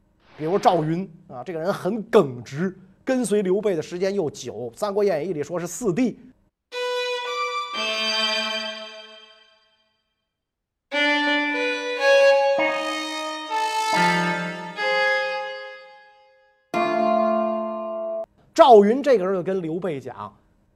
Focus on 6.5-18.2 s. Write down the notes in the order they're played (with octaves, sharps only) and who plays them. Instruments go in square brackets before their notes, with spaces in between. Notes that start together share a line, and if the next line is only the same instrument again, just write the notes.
[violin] B4
D6
A3 G6
D4
B4
C#5 G#5
[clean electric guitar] D#4 [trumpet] D#5
[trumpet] A4 [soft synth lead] A5
[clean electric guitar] F3 G3 D#4
[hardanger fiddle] G#4 C5
[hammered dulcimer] A3 D6 [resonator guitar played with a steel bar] F4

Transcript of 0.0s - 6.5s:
比如赵云啊，这个人很耿直，跟随刘备的时间又久，《三国演义》里说是四弟。